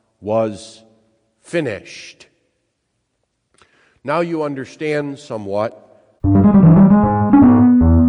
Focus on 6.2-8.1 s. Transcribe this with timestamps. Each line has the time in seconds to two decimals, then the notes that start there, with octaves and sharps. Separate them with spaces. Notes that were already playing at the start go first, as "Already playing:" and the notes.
6.24 G2
6.35 G3
6.44 G#3
6.54 G3
6.63 G2 E3
6.76 G3
6.90 G#3
7.03 G#2
7.33 C#4
7.42 G#2 B3
7.81 E2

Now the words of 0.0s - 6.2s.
was finished. Now you understand somewhat